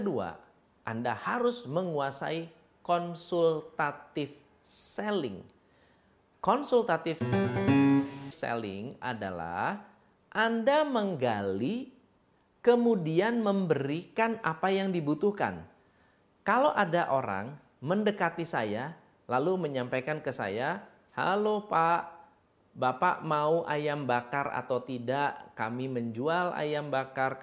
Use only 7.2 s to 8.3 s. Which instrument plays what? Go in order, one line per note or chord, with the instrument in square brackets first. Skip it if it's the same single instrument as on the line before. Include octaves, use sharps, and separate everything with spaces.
[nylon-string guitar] B2
G3
B2
G3
C#3